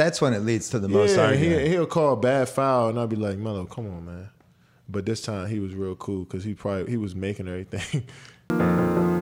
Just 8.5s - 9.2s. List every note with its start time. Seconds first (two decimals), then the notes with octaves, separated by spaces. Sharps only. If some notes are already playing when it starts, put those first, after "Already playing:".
Already playing: D#3 F3 A#3
8.60 F2
8.78 F2
8.97 F3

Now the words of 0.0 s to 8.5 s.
that's when it leads to the most yeah, argument. he, he'll call a bad foul, and I'll be like, Melo, come on, man. But this time he was real cool because he probably he was making everything